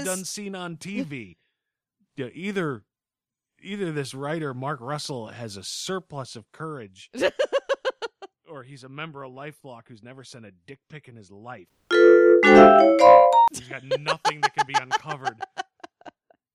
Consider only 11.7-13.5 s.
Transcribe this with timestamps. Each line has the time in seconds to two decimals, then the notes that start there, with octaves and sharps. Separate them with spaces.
11.91 F4 A4 B4
12.43 G#3 D4 F#4 A4 C5 G5
12.55 G4 E5 F5 G5 E6
12.79 E4 C#5
12.99 C5 D5 F5 B5 C6
13.33 A#5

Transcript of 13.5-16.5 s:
he's got nothing that can be uncovered